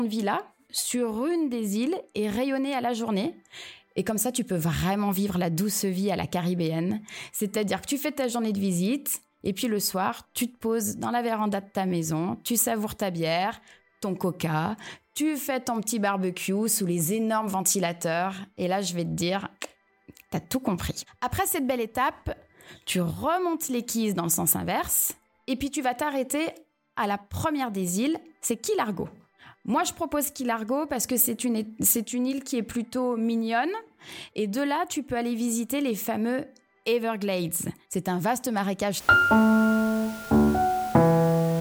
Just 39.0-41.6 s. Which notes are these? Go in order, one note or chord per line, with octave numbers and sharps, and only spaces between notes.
F6
A3
D2
F#5
E3